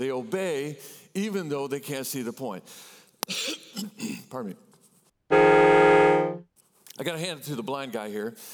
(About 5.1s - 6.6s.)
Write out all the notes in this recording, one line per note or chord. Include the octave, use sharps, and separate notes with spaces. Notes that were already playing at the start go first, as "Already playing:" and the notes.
D#3 F3 G#4